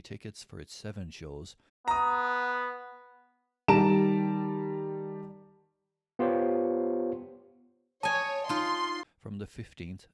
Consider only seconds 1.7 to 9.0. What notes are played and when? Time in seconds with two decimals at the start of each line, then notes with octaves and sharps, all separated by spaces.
1.88 B3 A#5 D#6
3.68 D#3 G3 A5 A#5 D7 E7
6.19 B3 F4 G4 C5 C#5
8.03 C#5 D#5 G#5 A5
8.49 D#4 F4 C6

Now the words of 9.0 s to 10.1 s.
from the 15th